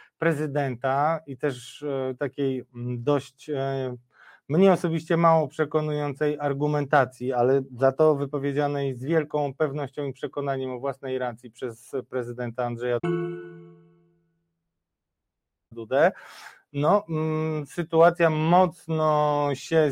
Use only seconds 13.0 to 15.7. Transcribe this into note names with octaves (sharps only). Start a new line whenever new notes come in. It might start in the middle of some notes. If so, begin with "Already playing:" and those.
E3 F4 A4 C#6 E6 F#6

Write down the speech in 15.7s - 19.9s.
Dudę. No, mm, sytuacja mocno się